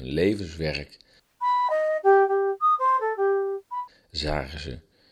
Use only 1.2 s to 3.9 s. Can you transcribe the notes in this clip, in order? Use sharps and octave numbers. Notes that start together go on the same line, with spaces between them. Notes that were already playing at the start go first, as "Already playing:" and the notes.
B5
D#5
G4
G4
D#6
C5
A4
G4
B5